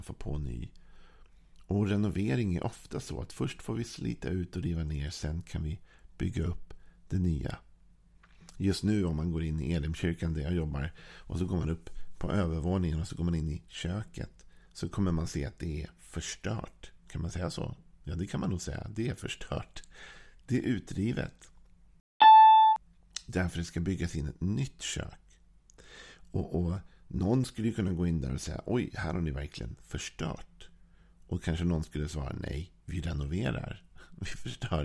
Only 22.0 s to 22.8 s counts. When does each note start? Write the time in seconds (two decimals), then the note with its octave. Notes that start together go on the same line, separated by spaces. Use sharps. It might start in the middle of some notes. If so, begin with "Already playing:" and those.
22.22 A5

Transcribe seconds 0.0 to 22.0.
få på ny. Och renovering är ofta så att först får vi slita ut och riva ner. Sen kan vi bygga upp det nya. Just nu om man går in i Elimkyrkan där jag jobbar och så går man upp på övervåningen och så går man in i köket. Så kommer man se att det är förstört. Kan man säga så? Ja, det kan man nog säga. Det är förstört. Det är utrivet.